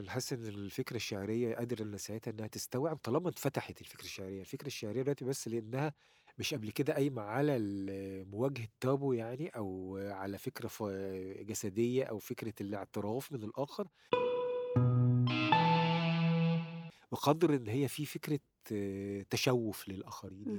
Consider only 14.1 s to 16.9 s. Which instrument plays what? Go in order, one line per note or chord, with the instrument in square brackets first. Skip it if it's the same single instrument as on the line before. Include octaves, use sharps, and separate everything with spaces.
[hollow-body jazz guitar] B4
B2
[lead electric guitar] D#4 C6
[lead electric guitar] E3 [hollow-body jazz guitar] A5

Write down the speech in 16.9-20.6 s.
بقدر إن هي في فكرة آه، تشوف للآخرين مهم.